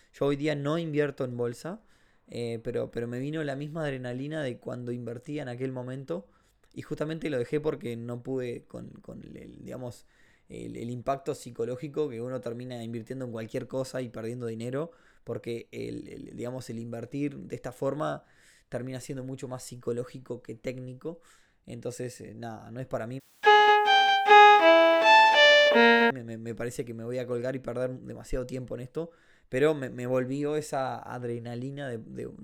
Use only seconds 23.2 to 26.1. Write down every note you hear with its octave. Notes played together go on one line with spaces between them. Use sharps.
G#4
G5
G#4
E4
A5
D5
A#3